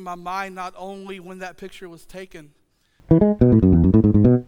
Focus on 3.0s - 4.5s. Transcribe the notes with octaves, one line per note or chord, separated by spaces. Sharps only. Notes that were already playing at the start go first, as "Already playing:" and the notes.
E3
G#3
B2
A2
F#2
E2
F#2
A2
G#2
G#2
B2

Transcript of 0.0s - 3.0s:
my mind not only when that picture was taken,